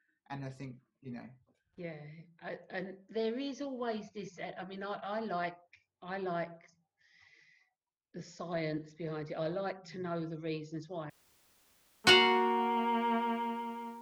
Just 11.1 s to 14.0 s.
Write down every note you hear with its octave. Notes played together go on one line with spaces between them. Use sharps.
A#3 F#4 F5 F#5